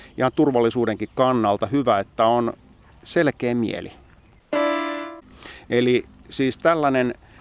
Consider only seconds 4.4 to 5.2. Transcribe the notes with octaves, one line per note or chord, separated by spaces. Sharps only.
D4 E4 F4 D5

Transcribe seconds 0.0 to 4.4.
ihan turvallisuudenkin kannalta hyvä, että on selkeä mieli.